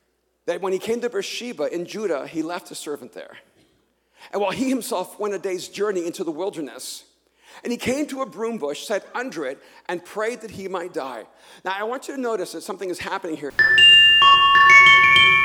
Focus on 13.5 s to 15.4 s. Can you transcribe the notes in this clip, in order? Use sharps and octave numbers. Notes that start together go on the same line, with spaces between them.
A6
F7
C#6
A6
C#7
G7
D7
G7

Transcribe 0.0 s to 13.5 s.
that when he came to Beersheba in Judah, he left a servant there. And while he himself went a day's journey into the wilderness, and he came to a broom bush, sat under it, and prayed that he might die. Now, I want you to notice that something is happening here.